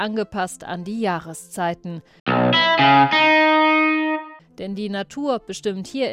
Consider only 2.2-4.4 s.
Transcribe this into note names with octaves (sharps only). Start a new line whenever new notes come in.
B1
E4
C#3
D#4